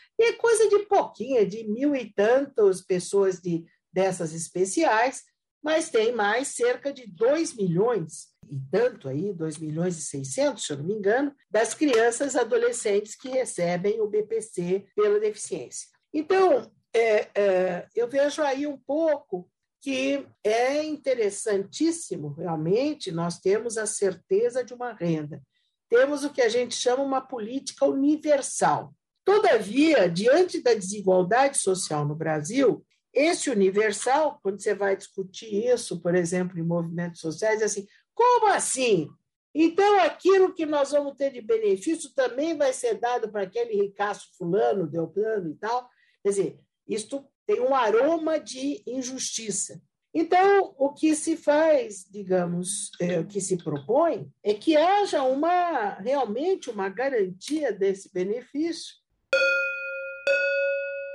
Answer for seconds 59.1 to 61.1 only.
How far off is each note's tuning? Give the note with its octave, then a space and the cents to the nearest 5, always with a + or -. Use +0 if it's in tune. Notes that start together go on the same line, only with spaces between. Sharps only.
C#5 -45
C#5 +5